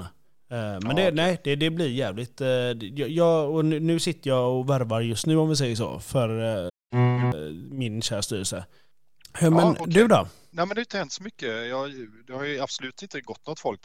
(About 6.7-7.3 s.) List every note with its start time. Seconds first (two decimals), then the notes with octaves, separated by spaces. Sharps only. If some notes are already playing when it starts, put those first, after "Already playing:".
6.94 B2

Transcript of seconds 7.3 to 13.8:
min kära styrelse. Men ja, okay. du då? Nej, men det har inte hänt så mycket. Jag, det har ju absolut inte gått något folk.